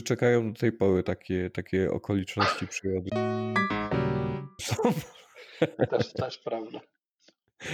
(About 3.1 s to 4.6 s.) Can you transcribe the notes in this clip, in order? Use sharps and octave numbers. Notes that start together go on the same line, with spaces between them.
A2 F#4 D#5
G3 D6 G#6 B6
A1 G#2
D#2 A#2 C#3 F#3 G3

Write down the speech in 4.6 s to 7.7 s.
są. Też, też prawda.